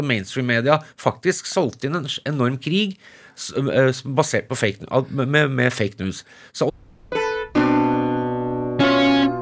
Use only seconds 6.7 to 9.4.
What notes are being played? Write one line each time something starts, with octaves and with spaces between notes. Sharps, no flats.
A4 B4
B2 C4 D4
C#4 F4 C#5 E5